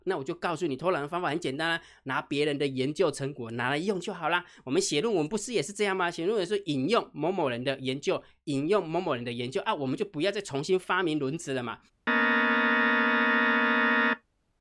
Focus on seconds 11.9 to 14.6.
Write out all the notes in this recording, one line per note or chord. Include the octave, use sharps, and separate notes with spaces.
A#3 B3 C#4 A#4 D#5 A5